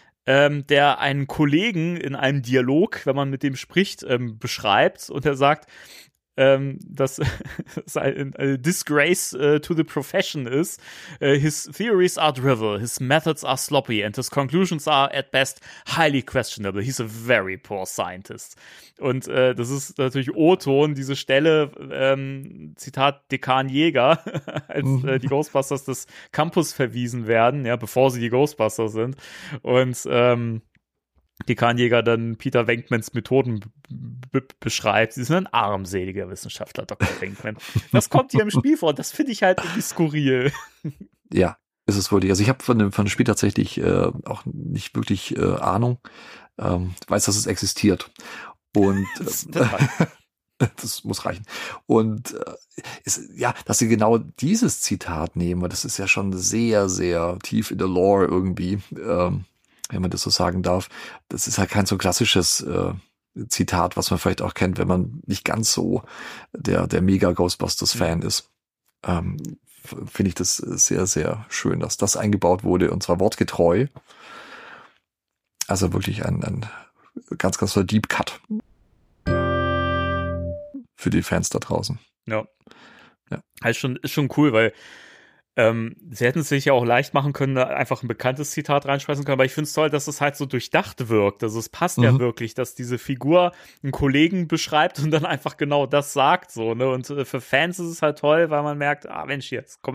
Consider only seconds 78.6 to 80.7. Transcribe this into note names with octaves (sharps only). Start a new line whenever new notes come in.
F2 C3 F3 G4 D5